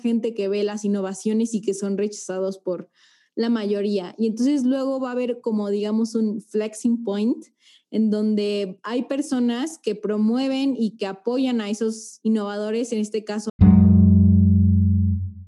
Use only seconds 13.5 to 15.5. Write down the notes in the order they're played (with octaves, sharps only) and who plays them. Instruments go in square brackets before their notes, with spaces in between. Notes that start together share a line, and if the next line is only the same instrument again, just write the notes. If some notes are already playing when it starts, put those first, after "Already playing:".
[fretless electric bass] F#2 F#3 G#3